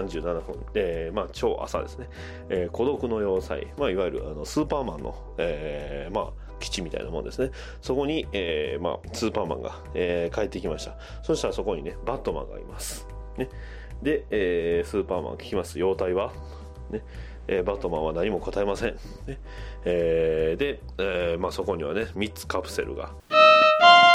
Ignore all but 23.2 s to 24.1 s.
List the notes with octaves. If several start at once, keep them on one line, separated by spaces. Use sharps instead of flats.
D#5 E6
F5 C6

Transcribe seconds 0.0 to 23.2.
37分、えーまあ、超朝ですね、えー孤独の要塞、まあ、いわゆるあのスーパーマンの、えーまあ、基地みたいなもんですね。そこに、えーまあ、スーパーマンが、えー帰ってきました。そしたらそこにねバットマンがいます、ね、で、えースーパーマン聞きます。容体は、ね。えーバットマンは何も答えません、ね。えーで、えーまあ、そこにはね3つカプセルが。